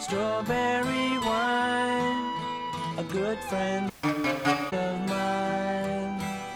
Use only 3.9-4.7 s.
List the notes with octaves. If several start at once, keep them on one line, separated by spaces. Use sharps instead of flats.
D3
C3
C#3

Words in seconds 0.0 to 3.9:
strawberry wine. A good friend